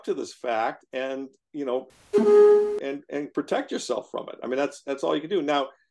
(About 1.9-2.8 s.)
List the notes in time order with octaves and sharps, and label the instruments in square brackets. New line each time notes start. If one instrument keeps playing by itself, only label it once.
[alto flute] G#4
A3
G#4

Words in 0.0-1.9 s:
to this fact and you know